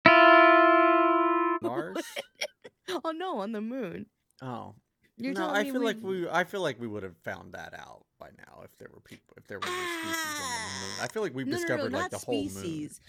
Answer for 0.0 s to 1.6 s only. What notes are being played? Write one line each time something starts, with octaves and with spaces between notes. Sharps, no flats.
E4 F4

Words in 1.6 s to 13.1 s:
Mars? oh no, on the moon. Oh. You're no, I feel like we've- we I feel like we would have found that out by now if there were people if there were species on the moon. I feel like we've no, no, discovered no, like not the whole moon.